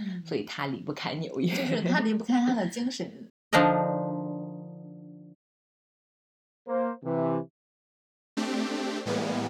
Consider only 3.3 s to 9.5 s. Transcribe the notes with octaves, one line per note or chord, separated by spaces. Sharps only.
D3 F3 D4 D#4 A#4 D#5
A#3 C5
C3 E3
A3 C4 D4 G4
A2 E3 G3 G#3 A#3 B3